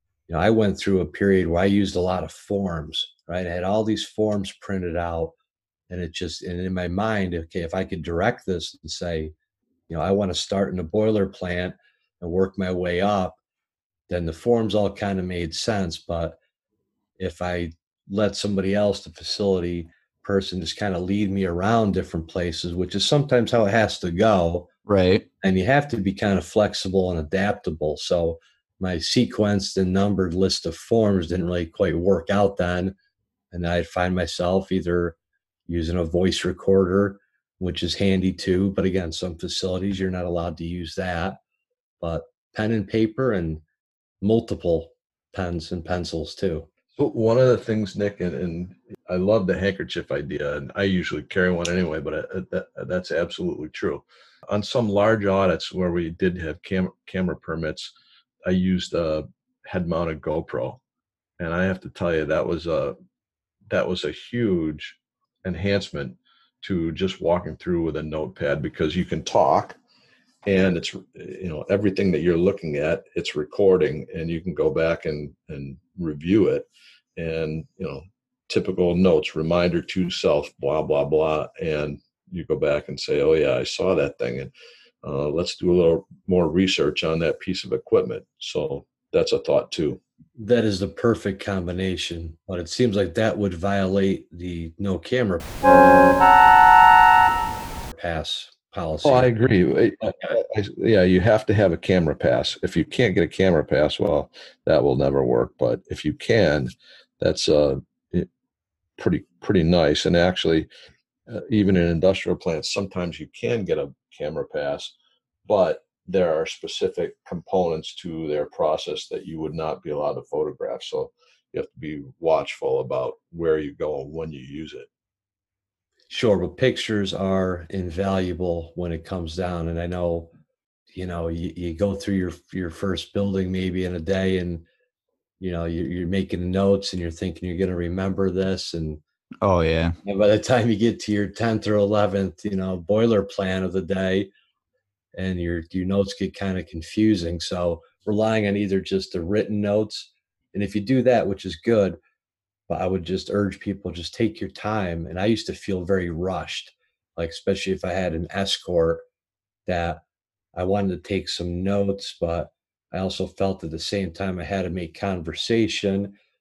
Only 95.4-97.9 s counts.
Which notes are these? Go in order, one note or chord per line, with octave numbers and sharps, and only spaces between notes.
F2 F#3 C#4 C5 G#5
F#5 A5 A#5 E6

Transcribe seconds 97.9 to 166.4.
pass policy. Oh, I agree. I, yeah, you have to have a camera pass. If you can't get a camera pass, well, that will never work. But if you can, that's uh, pretty pretty nice. And actually, uh, even in industrial plants, sometimes you can get a camera pass, but there are specific components to their process that you would not be allowed to photograph. So you have to be watchful about where you go and when you use it. Sure, but pictures are invaluable when it comes down. And I know, you know, you, you go through your your first building maybe in a day, and you know you're, you're making notes, and you're thinking you're going to remember this, and oh yeah, and by the time you get to your tenth or eleventh, you know, boiler plan of the day, and your your notes get kind of confusing. So relying on either just the written notes, and if you do that, which is good, but I would just urge people just take your time. And I used to feel very rushed, like especially if I had an escort that I wanted to take some notes, but I also felt at the same time I had to make conversation